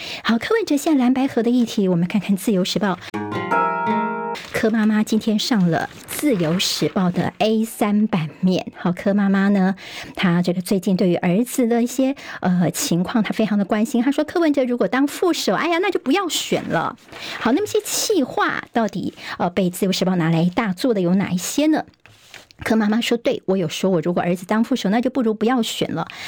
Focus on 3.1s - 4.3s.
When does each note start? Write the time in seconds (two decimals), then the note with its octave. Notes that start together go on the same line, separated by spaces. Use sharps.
3.14 G#2
3.32 F3 G3 F4
3.51 A#4 E5 G#5
3.86 G#3 A3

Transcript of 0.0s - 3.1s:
好，柯文哲现在蓝白合的议题，我们看看《自由时报》